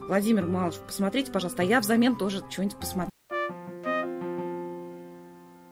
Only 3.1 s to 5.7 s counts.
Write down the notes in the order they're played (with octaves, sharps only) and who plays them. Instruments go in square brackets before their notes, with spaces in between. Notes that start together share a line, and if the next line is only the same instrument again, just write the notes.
[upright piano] F4 [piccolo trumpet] D5
[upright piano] F3
F3
[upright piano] C4 [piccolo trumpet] D#5
[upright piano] F4
F3
F3